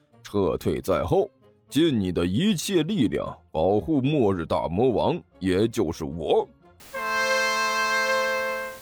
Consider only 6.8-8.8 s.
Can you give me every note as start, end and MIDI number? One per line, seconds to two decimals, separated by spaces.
6.94 8.77 57
6.94 8.77 72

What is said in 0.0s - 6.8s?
撤退在后，尽你的一切力量保护末日大魔王，也就是我。